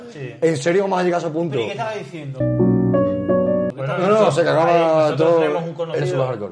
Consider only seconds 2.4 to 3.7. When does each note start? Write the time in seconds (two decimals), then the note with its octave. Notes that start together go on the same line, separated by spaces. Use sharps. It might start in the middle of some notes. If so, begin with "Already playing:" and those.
Already playing: B1 D5
2.57 A#2 F#3 C#4
2.93 G2 C#5
3.28 F#3 B3 D4 C#5
3.46 D5